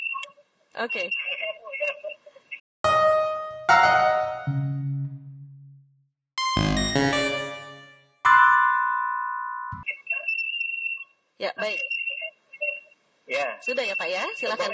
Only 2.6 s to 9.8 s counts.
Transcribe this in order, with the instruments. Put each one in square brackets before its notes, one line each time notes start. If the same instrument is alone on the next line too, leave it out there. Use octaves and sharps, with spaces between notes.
[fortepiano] D#5
F5 F#5 A#5 E6
D#5 F#5
[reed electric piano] C#3
[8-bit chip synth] C6
G#1
A#6
C#3
D5
[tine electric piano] B5 C6 D6 E6 F#6 A6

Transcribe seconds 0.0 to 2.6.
Oke. Okay.